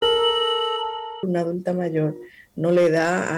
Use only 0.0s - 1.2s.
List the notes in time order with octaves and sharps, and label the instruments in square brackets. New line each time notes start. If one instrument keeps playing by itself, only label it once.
[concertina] A4 A#5 [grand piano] A#4 [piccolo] F#7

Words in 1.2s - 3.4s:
una adulta mayor, no le da